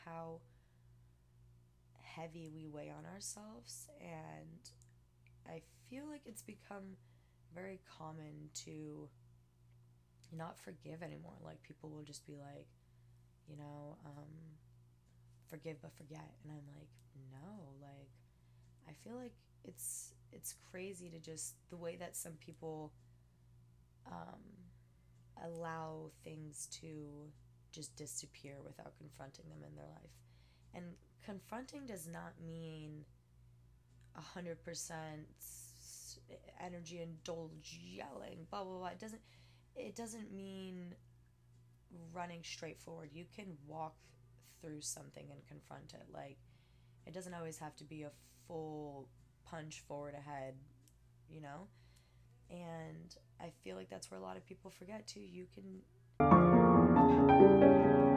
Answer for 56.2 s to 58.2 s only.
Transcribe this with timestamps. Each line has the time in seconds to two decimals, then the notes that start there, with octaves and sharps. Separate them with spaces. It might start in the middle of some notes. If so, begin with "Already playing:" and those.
Already playing: E2 D3 F5 D6
56.31 F3 C#6
56.53 A#3
56.74 E2
56.96 C#3 A5
57.18 C#3
57.29 G5
57.40 G3
57.61 C#4
57.82 C#3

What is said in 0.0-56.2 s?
how heavy we weigh on ourselves and I feel like it's become very common to not forgive anymore. Like people will just be like, you know, um, forgive but forget, and I'm like, no, like I feel like it's it's crazy to just the way that some people um, allow things to just disappear without confronting them in their life. And confronting does not mean 100% energy indulge yelling blah blah blah. It doesn't it doesn't mean running straight forward. You can walk through something and confront it. Like it doesn't always have to be a full punch forward ahead you know? And i feel like that's where a lot of people forget too you can